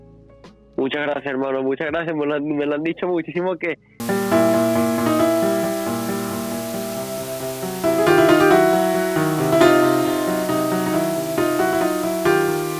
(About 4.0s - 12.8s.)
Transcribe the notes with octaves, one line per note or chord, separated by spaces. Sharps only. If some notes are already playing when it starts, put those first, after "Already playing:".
Already playing: A#2
G3
A#2 E4
A#2
A#2
A#2
D#4
A#2 E4
G3
G3
A#2
G3
A#2
A#2
G3
C3
C3
C3
F#3
C3 E4
G#4
D#3 F4 G4
E4
D#3 D#4 F4
G4
F#3 E4 F#4
F#3
F#3
D#3
C3
E4
C3 D#4 F4
C3
C3
F#3
C3 D#4
F#3
D#4
D#3 E4
C3
C3 D#4 F4
F#3 E4 F#4
E4
F#3 D#4 F4
F#3 E4
D#3 F4 G4
D#3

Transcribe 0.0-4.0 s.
muchas gracias, hermano, muchas gracias. Me lo, han- me lo han dicho muchísimo que